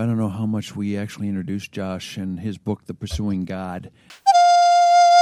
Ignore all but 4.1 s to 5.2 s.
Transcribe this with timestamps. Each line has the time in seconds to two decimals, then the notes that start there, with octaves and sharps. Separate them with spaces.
4.27 G5
4.33 F5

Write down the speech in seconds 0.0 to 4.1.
I don't know how much we actually introduced Josh and his book, The Pursuing God.